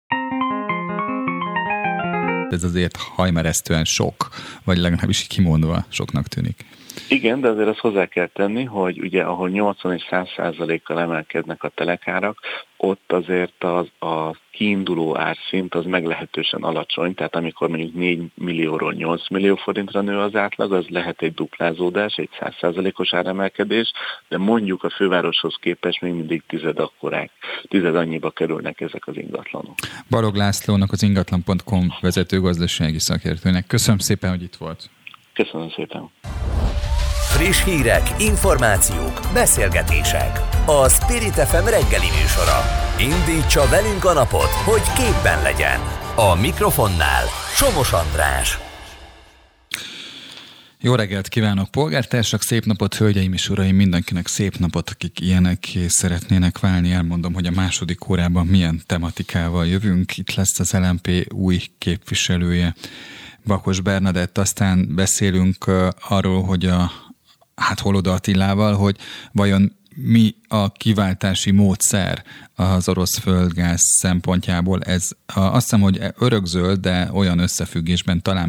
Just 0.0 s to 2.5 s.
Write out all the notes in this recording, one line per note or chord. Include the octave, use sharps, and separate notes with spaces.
C4 A#5
C4
C6
G#3
F3 C6
G#3
C#6
C4
F3 C#6
G#3 C6
A#5
G#3 G#5
F3 G5
F3 F5
G#4
C4
A#4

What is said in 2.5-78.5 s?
ez azért hajmeresztően sok, vagy legalábbis kimondva soknak tűnik. Igen, de azért azt hozzá kell tenni, hogy ugye ahol 80 és 100 százalékkal emelkednek a telekárak, ott azért az, a kiinduló árszint az meglehetősen alacsony, tehát amikor mondjuk 4 millióról 8 millió forintra nő az átlag, az lehet egy duplázódás, egy 100 százalékos áremelkedés, de mondjuk a fővároshoz képest még mindig tized akkorák, tized annyiba kerülnek ezek az ingatlanok. Balog Lászlónak az ingatlan.com vezető gazdasági szakértőnek. Köszönöm szépen, hogy itt volt. Köszönöm szépen. Friss hírek, információk, beszélgetések. A Spirit FM reggeli műsora. Indítsa velünk a napot, hogy képben legyen. A mikrofonnál Somos András. Jó reggelt kívánok, polgártársak! Szép napot, hölgyeim és uraim! Mindenkinek szép napot, akik ilyenek szeretnének válni. Elmondom, hogy a második órában milyen tematikával jövünk. Itt lesz az LMP új képviselője, Bakos Bernadett. Aztán beszélünk arról, hogy a hát Holoda Attilával, hogy vajon mi a kiváltási módszer az orosz földgáz szempontjából. Ez azt hiszem, hogy örökzöld, de olyan összefüggésben talán